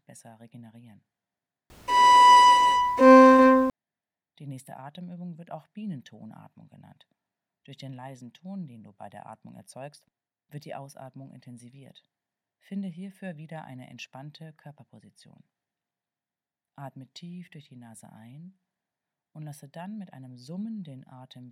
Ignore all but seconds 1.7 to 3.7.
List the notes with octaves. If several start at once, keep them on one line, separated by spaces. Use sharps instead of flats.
B5
C4